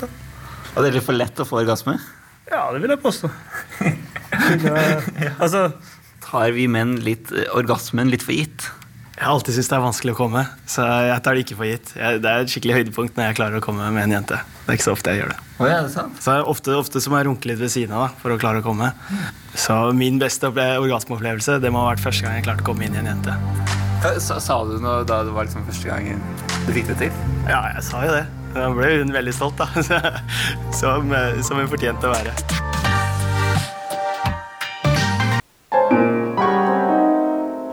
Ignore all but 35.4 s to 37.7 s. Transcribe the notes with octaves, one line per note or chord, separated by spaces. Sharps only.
C#3 G#3 C#4 C5 G#5 A5
A#2 A#4 D7
G3 G#4 A#4 F#5 G5 B5 C#6
F#3 A3 C4
D#4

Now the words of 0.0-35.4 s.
da. Og det er litt for lett å få orgasme? Ja, det vil jeg påstå. Altså, Tar vi menn litt, eh, orgasmen litt for gitt? Jeg har alltid syntes det er vanskelig å komme, så jeg tar det ikke for gitt. Jeg, det er et skikkelig høydepunkt når jeg klarer å komme med en jente. Det er ikke så ofte jeg gjør det. Oh, ja, det er sant. Så ofte, ofte så må jeg runke litt ved siden av da, for å klare å komme. Så min beste opple- orgasmeopplevelse det må ha vært første gang jeg klarte å komme inn i en jente. Sa, sa du noe da det var liksom første gangen du fikk det til? Ja, jeg sa jo det. Da ble hun veldig stolt, da. Som, eh, som hun fortjente å være.